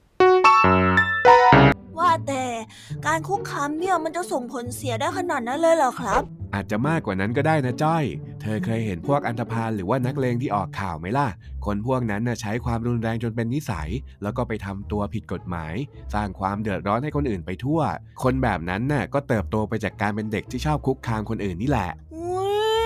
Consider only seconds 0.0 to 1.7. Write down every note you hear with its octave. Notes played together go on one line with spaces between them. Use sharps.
F#4
A5 C#6 E6 E7
F#2
A6
B4 F#5 A#5 B5
C2 C#3